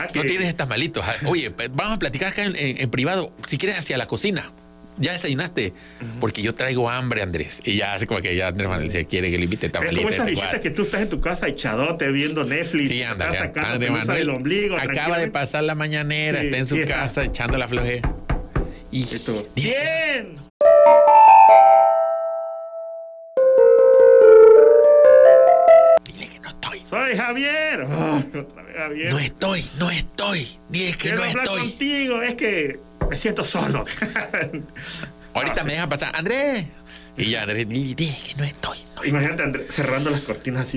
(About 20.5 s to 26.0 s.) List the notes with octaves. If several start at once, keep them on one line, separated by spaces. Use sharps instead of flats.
D5
E5
A#5
A5
G5
E5
C5
A#4
C5
C5
A#4
A4
A#4
D5
D5
C5
E5
F5
E5